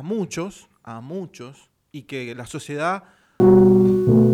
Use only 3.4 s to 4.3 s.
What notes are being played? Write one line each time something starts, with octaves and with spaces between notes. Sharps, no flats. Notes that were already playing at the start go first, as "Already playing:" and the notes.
Already playing: B2 G3 B3 F#4
B2 A3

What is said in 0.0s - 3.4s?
muchos, a muchos, y que la sociedad,